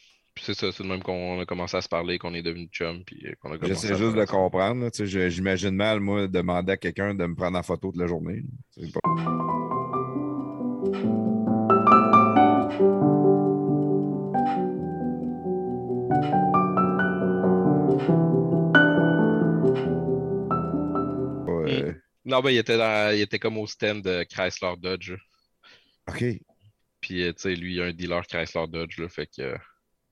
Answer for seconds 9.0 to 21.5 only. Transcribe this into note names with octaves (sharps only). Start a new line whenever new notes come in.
E3 C6
B3 D6
C6
B3 B5
C3 C6
C3 D6
D4
D4
B3
G3
A2
A2
A2
G3 E6
D6
A2 E6
A2 D6
D4 F#5
D4
G3
D3
G3
G3
D3
G3
D4
B3 G5
F#3
E2
B3
B3
F#3
B2
B2
D3 F#5
F#2 G5
F#2 D6
F#2 E6
F#2 F#6
F#2
F#2
D3
C3
E3
C3
E3
D4 F#6
E3
A3
E3
C3
E2
C3
G3
E2 E6
D4
C3 E6
C3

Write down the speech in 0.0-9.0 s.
puis c'est ça, c'est de même qu'on a commencé à se parler, qu'on est devenu chum, puis euh, qu'on a commencé J'essaie juste de comprendre. là. Tu sais, je- J'imagine mal, moi, demander à quelqu'un de me prendre en photo toute la journée. C'est pas.